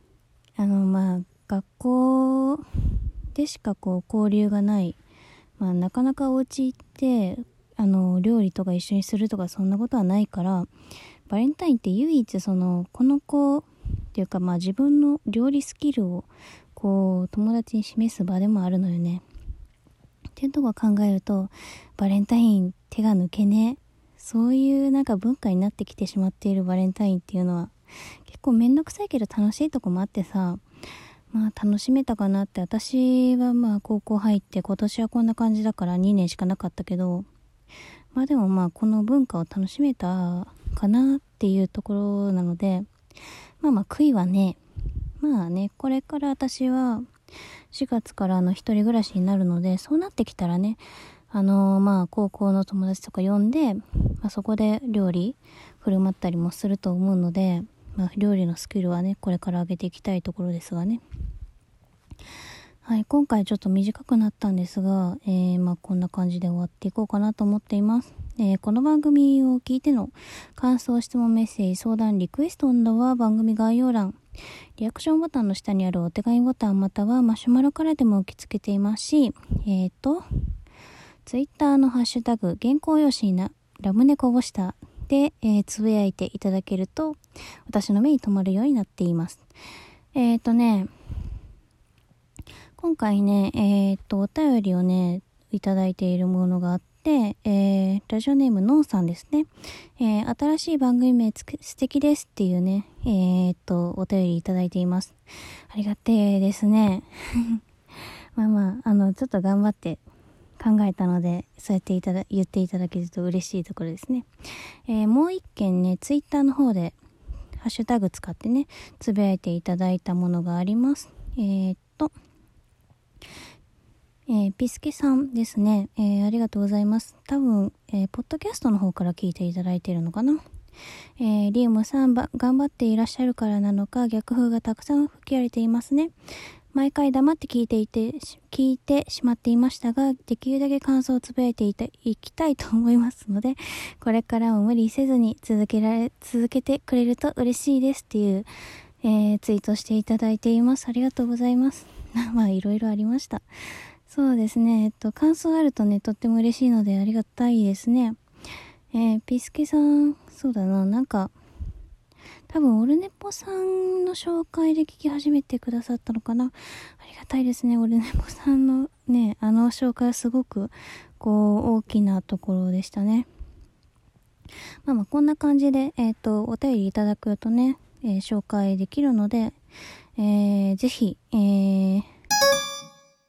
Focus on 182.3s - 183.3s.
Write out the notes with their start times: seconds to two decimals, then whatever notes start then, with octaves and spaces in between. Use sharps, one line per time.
182.31 G#5
182.42 C#5
182.52 D6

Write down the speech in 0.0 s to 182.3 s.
あのまあ学校でしかこう交流がない、まあ、なかなかお家行ってあの料理とか一緒にするとかそんなことはないからバレンタインって唯一そのこの子っていうかまあ自分の料理スキルをこう友達に示す場でもあるのよね。っていうとこ考えるとバレンタイン手が抜けねそういうなんか文化になってきてしまっているバレンタインっていうのは結構めんどくさいけど楽しいとこもあってさ、まあ楽しめたかなって。私はまあ高校入って今年はこんな感じだから2年しかなかったけど、まあでもまあこの文化を楽しめたかなっていうところなので、まあまあ悔いはね、まあね、これから私は 4月からあの一人暮らしになるので、そうなってきたらね、あのー、まあ高校の友達とか呼んで、まあ、そこで料理振る舞ったりもすると思うので、まあ、料理のスキルはね、これから上げていきたいところですがね。はい、今回ちょっと短くなったんですが、えー、まあ、こんな感じで終わっていこうかなと思っています。えー、この番組を聞いての感想、質問、メッセージ、相談、リクエストなどは番組概要欄、リアクションボタンの下にあるお手紙ボタンまたはマシュマロからでも受け付けていますし、えっ、ー、と、ツイッターのハッシュタグ、原稿用紙なラムネこぼしたで、えー、つぶやいていただけると、私の目に留まるようになっています。えっ、ー、とね、今回ね、えっ、ー、と、お便りをね、いただいているものがあって、えー、ラジオネームのんさんですね。えー、新しい番組名素敵ですっていうね、えー、っと、お便りいただいています。ありがてえですね。まあまあ、あの、ちょっと頑張って考えたので、そうやっていただ、言っていただけると嬉しいところですね。えー、もう一件ね、ツイッターの方で、ハッシュタグ使ってね、つぶやいていただいたものがあります。えー、っと、えー、ピスケさんですね。えー、ありがとうございます。多分、えー、ポッドキャストの方から聞いていただいているのかな。えー、リウムさんば、頑張っていらっしゃるからなのか、逆風がたくさん吹き荒れていますね。毎回黙って聞いていて、聞いてしまっていましたが、できるだけ感想をつぶやいていたいきたいと思いますので、これからも無理せずに続けられ、続けてくれると嬉しいですっていう、えー、ツイートしていただいています。ありがとうございます。まあ、いろいろありました。そうですね。えっと、感想あるとね、とっても嬉しいのでありがたいですね。えー、ピスケさん、そうだな、なんか、多分、オルネポさんの紹介で聞き始めてくださったのかな。ありがたいですね。オルネポさんのね、あの紹介はすごく、こう、大きなところでしたね。まあまあ、こんな感じで、えっ、ー、と、お便りいただくとね、えー、紹介できるので、えー、ぜひ、えー、